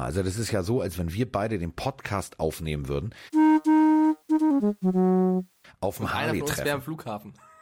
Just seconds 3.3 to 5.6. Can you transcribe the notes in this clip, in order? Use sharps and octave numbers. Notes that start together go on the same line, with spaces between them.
D#4
D#4
D#4
D#4
C#4
G#3
F#3
F#3